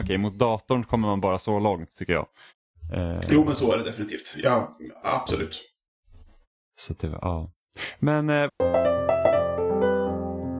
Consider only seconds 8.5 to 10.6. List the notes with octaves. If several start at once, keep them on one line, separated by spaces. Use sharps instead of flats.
F2 C5
E5
D5
C3
E5
E5
F2 D5
A4
G3
B4
F2
C3